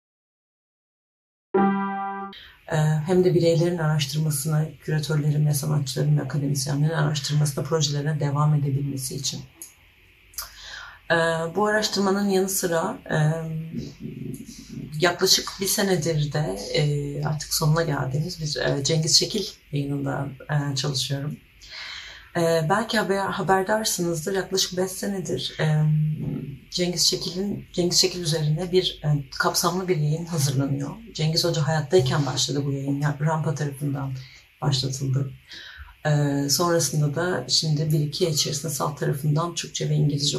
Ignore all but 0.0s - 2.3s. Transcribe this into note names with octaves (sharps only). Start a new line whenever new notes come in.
G3 G4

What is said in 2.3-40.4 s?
e, hem de bireylerin araştırmasına, küratörlerin ve sanatçıların ve akademisyenlerin araştırmasına, projelerine devam edebilmesi için. E, bu araştırmanın yanı sıra e, yaklaşık bir senedir de e, artık sonuna geldiğimiz bir e, Cengiz Şekil yayınında e, çalışıyorum. E, belki haber, haberdarsınızdır. Yaklaşık 5 senedir e, Cengiz Şekil'in Cengiz Şekil üzerine bir e, kapsamlı bir yayın hazırlanıyor. Cengiz Hoca hayattayken başladı bu yayın. Rampa tarafından başlatıldı. E, sonrasında da şimdi bir iki ay içerisinde salt tarafından Türkçe ve İngilizce